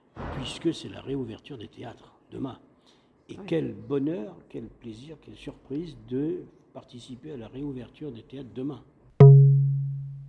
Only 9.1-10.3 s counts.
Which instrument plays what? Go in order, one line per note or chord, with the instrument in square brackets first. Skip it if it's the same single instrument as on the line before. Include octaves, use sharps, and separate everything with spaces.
[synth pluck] C#3